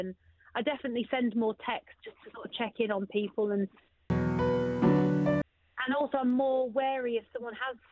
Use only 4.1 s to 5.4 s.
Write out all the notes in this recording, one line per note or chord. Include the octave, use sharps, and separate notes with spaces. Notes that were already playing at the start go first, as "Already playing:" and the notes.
Already playing: E2 B2 F#3
B4
D3 F#3 D4 B4
D5